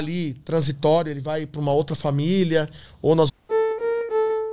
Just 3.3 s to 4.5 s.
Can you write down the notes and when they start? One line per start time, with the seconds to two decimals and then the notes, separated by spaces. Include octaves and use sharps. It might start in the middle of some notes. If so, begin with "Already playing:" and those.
3.51 A4
3.80 A#4
4.11 A4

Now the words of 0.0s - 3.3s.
ali transitório, ele vai para uma outra família, ou nós